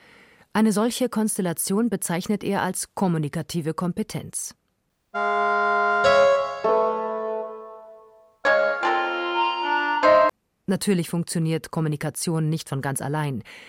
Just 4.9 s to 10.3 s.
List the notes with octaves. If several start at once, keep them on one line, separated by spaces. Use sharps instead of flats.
G#3 F5
C#5 E5
A3 B4
G#3 C#5 F5
C4 F4 A4 A#4
A#5
D4
D#4 C5 D#5 E5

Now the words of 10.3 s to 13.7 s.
Natürlich funktioniert Kommunikation nicht von ganz allein.